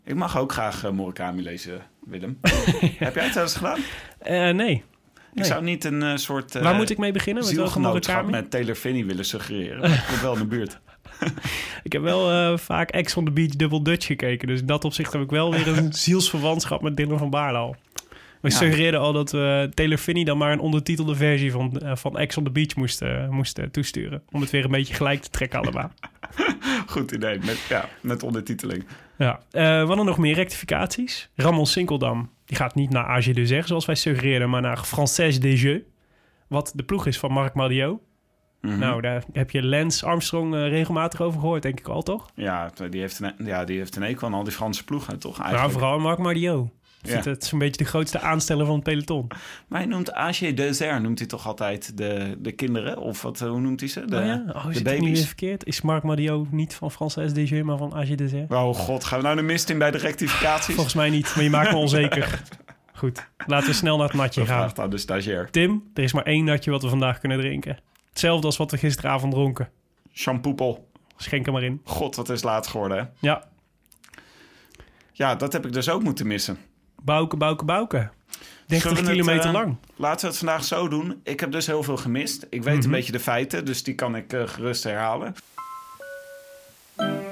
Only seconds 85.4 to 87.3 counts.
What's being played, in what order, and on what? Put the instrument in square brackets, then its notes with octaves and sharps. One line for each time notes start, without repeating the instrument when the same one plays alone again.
[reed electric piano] C6 E6
C#5 F#6
[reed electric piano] D3 B3 D#4 [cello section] G3 [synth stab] E5 G6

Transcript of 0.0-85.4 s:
Ik mag ook graag eh, Murakami lezen, Willem. Heb jij het wel eens gedaan? Nee. Ik Nee. zou niet een soort Waar moet ik mee beginnen? Met welke Murakami? met Taylor Finney willen suggereren. Ik kom wel in de buurt. Ik heb wel eh, vaak Ex on the Beach Double Dutch gekeken. Dus in dat opzicht heb ik wel weer een zielsverwantschap met Dylan van Baarle al. We Ja. suggereerden al dat we Taylor Finney dan maar een ondertitelde versie van, eh, van Ex on the Beach moesten, moesten toesturen. Om het weer een beetje gelijk te trekken allemaal. Goed idee, met, ja, met ondertiteling. Ja. Eh, wat er nog meer rectificaties? Ramon Sinkeldam, die gaat niet naar AG de Zeg, zoals wij suggereerden, maar naar Française des Jeux. Wat de ploeg is van Marc Mhm. Nou, daar heb je Lance Armstrong eh, regelmatig over gehoord, denk ik al, toch? Ja, die heeft een, ja, die heeft een ekel aan al die Franse ploegen, toch? Nou, Eigenlijk. vooral Marc Mardiot. Ja. Het is een beetje de grootste aansteller van het peloton. Maar hij noemt AG Dessert, noemt hij toch altijd de, de kinderen? Of wat, eh, hoe noemt hij ze? De, oh ja? Oh, de is het niet verkeerd? Is Marc Mardiot niet van Française des Jeux, maar van AG de Zeg? Oh god, gaan we nou de mist in bij de rectificaties? Volgens mij niet, maar je maakt me onzeker. Goed, laten we snel naar het natje gaan. vraagt aan de stagiair. Tim, er is maar één natje wat we vandaag kunnen drinken. Hetzelfde als wat we gisteravond dronken. Shampoopel. Schenk er maar in. God, wat is laat geworden, hè? Ja, Ja, dat heb ik dus ook moeten missen. bouken, bouken, bouken. 30 Zullen we het, kilometer eh, lang. Laten we het vandaag zo doen. Ik heb dus heel veel gemist. Ik weet Mhm. een beetje de feiten, dus die kan ik eh, gerust herhalen.